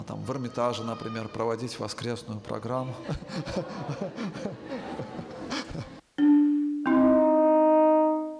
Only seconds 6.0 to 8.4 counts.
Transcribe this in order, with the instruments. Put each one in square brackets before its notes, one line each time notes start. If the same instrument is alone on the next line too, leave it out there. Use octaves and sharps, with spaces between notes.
[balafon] D4
[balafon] C4 E4 [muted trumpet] D#4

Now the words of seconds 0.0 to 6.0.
там в Эрмитаже, например, проводить воскресную программу.